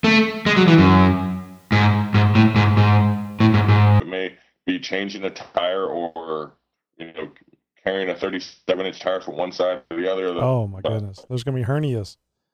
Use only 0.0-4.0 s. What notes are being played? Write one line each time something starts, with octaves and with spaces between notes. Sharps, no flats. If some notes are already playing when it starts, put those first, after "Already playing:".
A3
G#3
F#3
E3
F#2
G#2
G#2
A2
G#2
G#2
A2
G#2
G#2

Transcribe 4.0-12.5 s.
It may be changing a tire or you know carrying a 37-inch tire from one side to the other. Oh my goodness, there's going to be hernias.